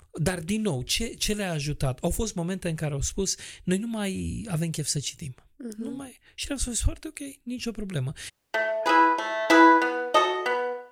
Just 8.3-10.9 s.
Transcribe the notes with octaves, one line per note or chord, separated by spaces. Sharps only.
A3
E4 G#4 B4
A3
E4 G#4 B4
B3
F#4 A4 D#5
B3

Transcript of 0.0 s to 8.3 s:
dar, din nou, ce, ce le-a ajutat? Au fost momente în care au spus, noi nu mai avem chef să citim. Uh-huh. Nu mai... Și le-am spus, foarte ok, nicio problemă.